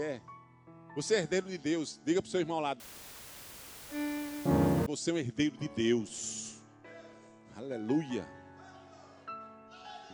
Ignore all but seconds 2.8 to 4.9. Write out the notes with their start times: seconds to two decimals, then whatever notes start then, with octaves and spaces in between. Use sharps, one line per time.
3.90 D4
4.45 E2 G#2 D3 D#3 F3 C#4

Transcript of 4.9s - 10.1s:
você é um herdeiro de Deus. Aleluia.